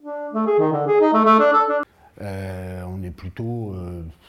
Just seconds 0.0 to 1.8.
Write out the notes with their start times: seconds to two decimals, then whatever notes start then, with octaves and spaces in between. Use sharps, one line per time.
0.03 D4
0.33 A3
0.46 G#4
0.59 D#3
0.72 D3
0.87 G#4
1.01 D#4
1.13 A3
1.25 A3
1.40 D4
1.53 A4
1.69 D4